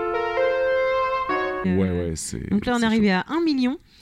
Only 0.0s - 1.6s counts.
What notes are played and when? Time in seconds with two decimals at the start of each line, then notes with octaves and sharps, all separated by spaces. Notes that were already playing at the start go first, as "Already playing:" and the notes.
Already playing: F4 A4
0.14 A#4
0.37 C5
1.29 D#4 F#4 C#5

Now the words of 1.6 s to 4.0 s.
euh, Ouais, ouais, c'est. donc là, on est arrivé à 1 million.